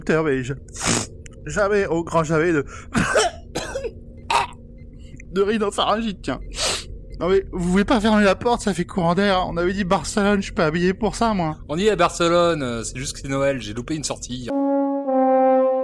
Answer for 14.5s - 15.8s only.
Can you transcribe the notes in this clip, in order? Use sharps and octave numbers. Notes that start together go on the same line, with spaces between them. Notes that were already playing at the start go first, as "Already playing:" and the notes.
Already playing: C#4
C4